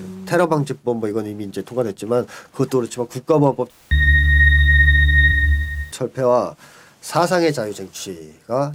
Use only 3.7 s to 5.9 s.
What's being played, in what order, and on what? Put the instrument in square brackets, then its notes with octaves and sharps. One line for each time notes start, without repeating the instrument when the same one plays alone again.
[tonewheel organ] D2 A#6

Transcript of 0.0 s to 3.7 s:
음. 테러 방지법 뭐 이건 이미 이제 통과됐지만 그것도 그렇지만 국가보안법